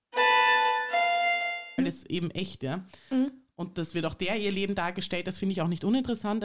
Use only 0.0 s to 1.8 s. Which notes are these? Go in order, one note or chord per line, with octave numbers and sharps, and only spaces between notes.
B4 A5
F5